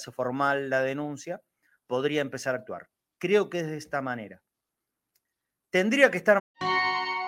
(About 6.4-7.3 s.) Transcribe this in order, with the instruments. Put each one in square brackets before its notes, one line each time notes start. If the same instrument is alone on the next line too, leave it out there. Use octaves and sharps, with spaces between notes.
[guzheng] F#4 [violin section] A#5 C6 C#7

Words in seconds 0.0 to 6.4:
hace formal la denuncia, podría empezar a actuar. Creo que es de esta manera. Tendría que estar